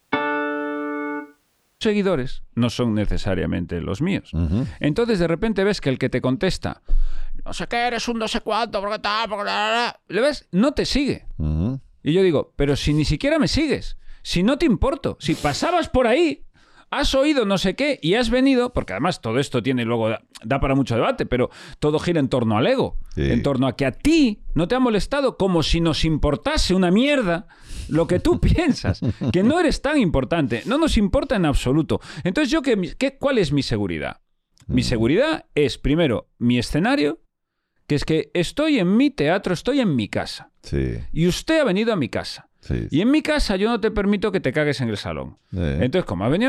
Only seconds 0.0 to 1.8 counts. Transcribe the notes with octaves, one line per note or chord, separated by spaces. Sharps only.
D4 A4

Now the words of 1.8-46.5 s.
seguidores no son necesariamente los míos. Entonces de repente ves que el que te contesta, no sé qué, eres un no sé cuánto, porque tal, porque la, la, la", ¿le ves? No te sigue. Y yo digo, pero si ni siquiera me sigues, si no te importo, si pasabas por ahí, has oído no sé qué y has venido, porque además todo esto tiene luego, da, da para mucho debate, pero todo gira en torno al ego, Sí. en torno a que a ti no te ha molestado como si nos importase una mierda lo que tú piensas, que no eres tan importante, no nos importa en absoluto. Entonces yo, ¿qué, qué, ¿cuál es mi seguridad? Mi seguridad es, primero, mi escenario, que es que estoy en mi teatro, estoy en mi casa. Sí, Y usted ha venido a mi casa. Sí. Y en mi casa yo no te permito que te cagues en el salón. Eh. Entonces, como has venido